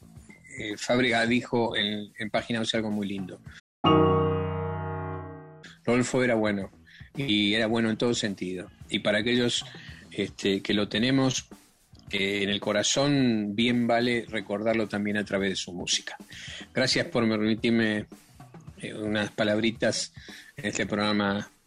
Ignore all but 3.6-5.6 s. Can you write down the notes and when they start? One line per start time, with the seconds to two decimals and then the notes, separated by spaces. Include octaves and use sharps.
3.84 F#2 D#3 C#6 D#6 F7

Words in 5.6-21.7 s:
Rodolfo era bueno y era bueno en todo sentido. Y para aquellos este, que lo tenemos eh, en el corazón, bien vale recordarlo también a través de su música. Gracias por permitirme eh, unas palabritas en este programa